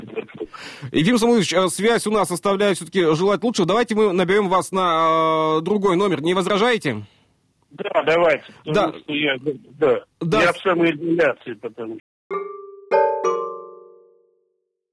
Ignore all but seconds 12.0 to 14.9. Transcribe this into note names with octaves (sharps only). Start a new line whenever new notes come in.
G4 G#4
G4 A4 A#4 C#5 D5 A5
F#4 G#4 A#4 C6 D6